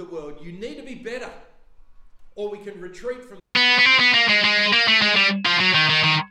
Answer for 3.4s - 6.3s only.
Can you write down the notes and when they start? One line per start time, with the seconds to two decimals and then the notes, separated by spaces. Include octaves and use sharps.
3.56 B3
3.79 B3
3.86 C4
4.00 B3
4.14 A#3
4.29 G#3
4.44 G#3
4.73 A#3
4.88 A3
5.02 G#3
5.16 G3
5.46 F3
5.60 F#3
5.74 D#3
5.89 D#3
6.04 D#3